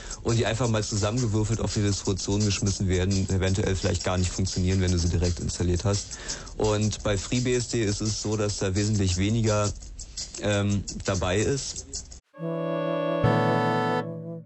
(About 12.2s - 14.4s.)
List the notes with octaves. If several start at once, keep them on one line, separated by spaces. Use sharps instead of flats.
E3 D4 C#5
A#2 D#3 A3 B3 A4